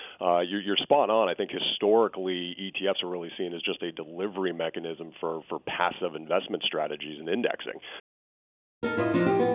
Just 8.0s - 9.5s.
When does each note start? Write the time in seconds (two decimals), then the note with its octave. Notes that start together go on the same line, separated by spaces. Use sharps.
8.83 D#4 A4 A#4
8.97 E4 F4 D5 D#5
9.14 F3 D4 D#4
9.26 G4
9.39 B3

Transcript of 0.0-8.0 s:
Uh, you're, you're spot on. I think historically, ETFs are really seen as just a delivery mechanism for for passive investment strategies and indexing.